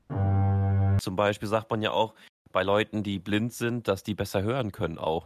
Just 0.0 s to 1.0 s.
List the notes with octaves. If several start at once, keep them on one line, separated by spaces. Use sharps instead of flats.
G2